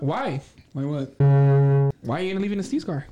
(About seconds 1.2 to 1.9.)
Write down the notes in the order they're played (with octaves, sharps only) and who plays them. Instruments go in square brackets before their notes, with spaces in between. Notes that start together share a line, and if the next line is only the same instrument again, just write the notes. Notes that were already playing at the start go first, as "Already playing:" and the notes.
Already playing: [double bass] C#3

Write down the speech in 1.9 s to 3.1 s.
Why are you leaving the Steve's car?